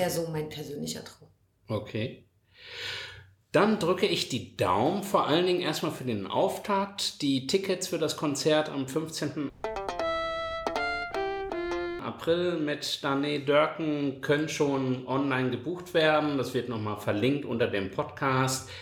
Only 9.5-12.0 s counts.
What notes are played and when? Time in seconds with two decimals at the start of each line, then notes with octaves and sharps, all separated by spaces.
9.64 A3
9.76 G3
9.89 F3
9.99 E3 E5
10.67 E3
10.76 D3 F5
11.14 E3 G4
11.52 E3 F4
11.71 F3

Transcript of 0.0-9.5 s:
wäre so mein persönlicher Traum. Okay. Dann drücke ich die Daumen, vor allen Dingen erstmal für den Auftakt. Die Tickets für das Konzert am 15.